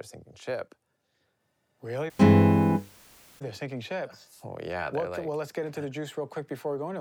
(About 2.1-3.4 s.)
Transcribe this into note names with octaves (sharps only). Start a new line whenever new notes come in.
G2 E3 G#3 C4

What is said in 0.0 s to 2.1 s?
were sinking ship. Really?